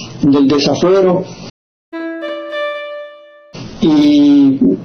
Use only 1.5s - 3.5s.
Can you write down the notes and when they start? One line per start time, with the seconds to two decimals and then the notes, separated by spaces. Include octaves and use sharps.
1.93 E4
2.22 D5
2.51 D5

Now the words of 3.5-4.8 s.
y